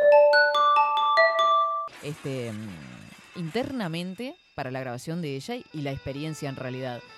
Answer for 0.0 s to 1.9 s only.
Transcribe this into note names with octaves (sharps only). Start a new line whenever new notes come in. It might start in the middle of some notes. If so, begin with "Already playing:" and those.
Already playing: D5
A5
F#6
D6
A5
D6
E5
D6